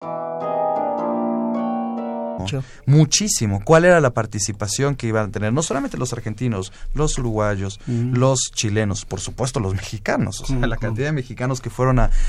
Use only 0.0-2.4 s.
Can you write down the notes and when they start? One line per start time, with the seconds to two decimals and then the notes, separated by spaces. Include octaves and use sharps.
0.01 B2 E3 D6
0.40 C3 G#4 A#4 D#5
0.75 A#2 D4 A#4
0.97 F3 A#3 E4 G4
1.54 C#5 F#5 G5
1.97 A#4 D5 E5 F#5